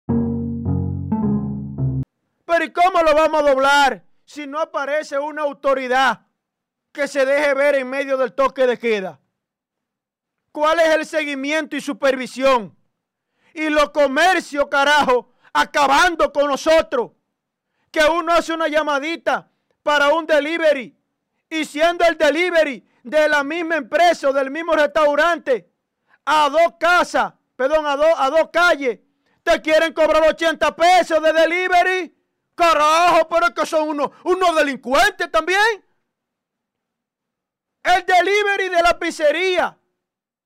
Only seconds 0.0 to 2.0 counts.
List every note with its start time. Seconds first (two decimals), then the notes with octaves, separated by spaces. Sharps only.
0.09 F2 C#3 A#3
0.65 F#2 C#3
1.12 A3
1.22 E2 C#3 G#3
1.78 C#2 C3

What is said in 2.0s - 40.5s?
Pero ¿y cómo lo vamos a doblar si no aparece una autoridad que se deje ver en medio del toque de queda? ¿Cuál es el seguimiento y supervisión? Y los comercios, carajo, acabando con nosotros. Que uno hace una llamadita para un delivery y siendo el delivery de la misma empresa o del mismo restaurante a dos casas, perdón, a, dos a dos calles, te quieren cobrar 80 pesos de delivery. Carajo, pero es que son unos, unos delincuentes también. El delivery de la pizzería